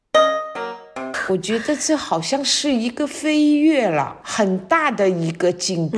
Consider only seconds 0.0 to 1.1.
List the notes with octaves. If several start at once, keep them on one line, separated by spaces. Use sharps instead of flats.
C#3 D#5
F#3 A#3
C3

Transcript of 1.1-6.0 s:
我觉得这好像是一个飞跃了，很大的一个进步。